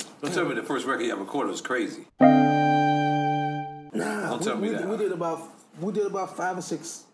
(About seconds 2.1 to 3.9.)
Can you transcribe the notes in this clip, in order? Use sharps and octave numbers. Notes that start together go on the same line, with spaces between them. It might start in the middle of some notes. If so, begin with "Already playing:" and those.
D3 C4 D#5 F5 G5